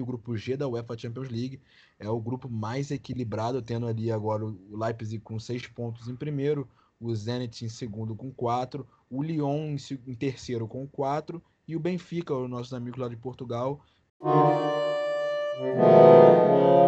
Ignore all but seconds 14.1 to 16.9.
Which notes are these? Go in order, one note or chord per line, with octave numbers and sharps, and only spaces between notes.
D3 D#3 D#4 F4 F#4
D5
C3
B2 D#3 F3 G#3 A3 B3
C#3 F3